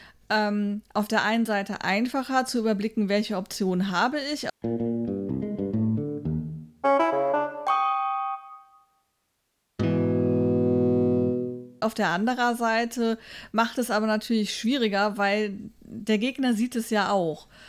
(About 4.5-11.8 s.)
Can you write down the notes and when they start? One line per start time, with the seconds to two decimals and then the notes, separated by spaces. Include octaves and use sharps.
4.64 A#2
4.80 A#2
5.08 G2
5.29 C2
5.42 G#3
5.59 G2
5.73 A2
5.97 D3
6.25 D#2
6.84 C#4
7.00 E4
7.12 C#3
7.34 D4
7.67 G5 C#6 D#6
9.79 G#2 B2 E3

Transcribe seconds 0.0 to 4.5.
ähm, auf der einen Seite einfacher zu überblicken, welche Optionen habe ich.